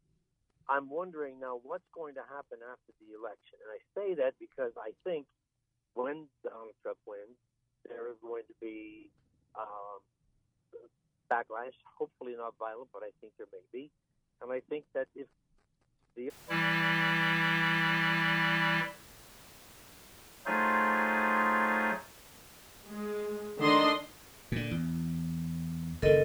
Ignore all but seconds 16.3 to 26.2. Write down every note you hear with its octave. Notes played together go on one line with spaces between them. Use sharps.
E3 G3 E4
F#3 A3 D#4 F4 G#4 C5
G#3
D3 D#3 D4 D5 D#5 C6
A#2 D3
E2
F#1 D#3 A4 A#4 D#5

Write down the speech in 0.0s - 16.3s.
I'm wondering now what's going to happen after the election. And I say that because I think when Donald Trump wins, there is going to be um, backlash, hopefully not violent, but I think there may be. And I think that if the